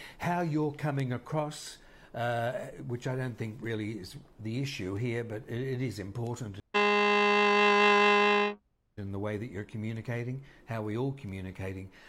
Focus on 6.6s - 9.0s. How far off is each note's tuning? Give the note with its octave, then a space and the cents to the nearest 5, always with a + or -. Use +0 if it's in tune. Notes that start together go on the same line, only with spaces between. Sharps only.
G#3 -15